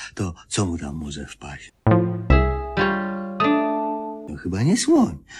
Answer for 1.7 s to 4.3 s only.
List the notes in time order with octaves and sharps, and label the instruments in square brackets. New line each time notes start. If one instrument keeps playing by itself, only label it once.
[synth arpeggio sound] A2 F3
[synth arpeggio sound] C2 [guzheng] G#4 E5
[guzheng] G3 F4 C#5
[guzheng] A3 D4 [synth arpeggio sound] D#6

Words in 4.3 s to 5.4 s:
No chyba nie słoń,